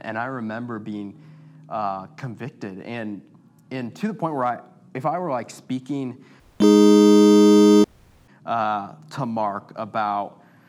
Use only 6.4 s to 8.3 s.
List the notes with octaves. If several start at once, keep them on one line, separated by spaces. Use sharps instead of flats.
G#3 D#4 G#4